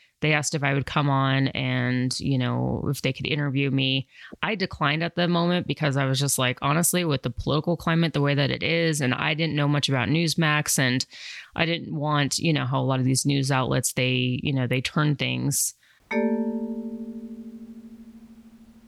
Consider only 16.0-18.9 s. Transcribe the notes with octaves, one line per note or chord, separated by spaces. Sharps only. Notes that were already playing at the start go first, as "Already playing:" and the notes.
A3 A#3 G4 A4 D5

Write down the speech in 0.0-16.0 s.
they asked if I would come on and, you know, if they could interview me. I declined at the moment because I was just like, honestly, with the political climate the way that it is, and I didn't know much about Newsmax, and I didn't want, you know, how a lot of these news outlets, they, you know, they turn things